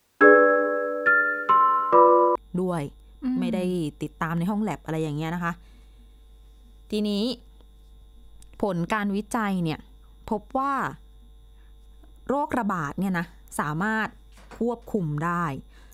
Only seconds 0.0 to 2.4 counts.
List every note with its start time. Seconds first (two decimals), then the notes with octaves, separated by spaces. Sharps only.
0.21 D4 G#4 B4 D5 E6 G#6
1.06 F6 A6
1.49 C6 E6
1.92 F4 B4 D5 B5 D6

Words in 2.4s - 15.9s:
ด้วยไม่ได้ติดตามในห้องแลบอะไรอย่างเงี้ยนะคะทีนี้ผลการวิจัยเนี่ยพบว่าโรคระบาดเนี่ยนะสามารถควบคุมได้